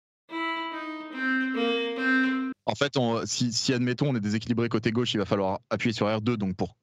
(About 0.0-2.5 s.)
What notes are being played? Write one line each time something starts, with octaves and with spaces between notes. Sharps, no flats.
E4
D#4
C4
A#3
C4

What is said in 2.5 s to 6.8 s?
En fait, si, admettons on est déséquilibré côté gauche, il va falloir appuyer sur R2 donc pour